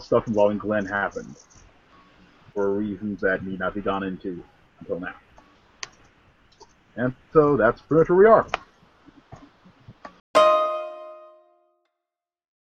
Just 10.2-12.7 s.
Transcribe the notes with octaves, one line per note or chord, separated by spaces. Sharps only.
F4 D#5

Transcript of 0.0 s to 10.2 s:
stuff involving Glenn happened, for reasons that need not be gone into until now. And so that's pretty much where we are.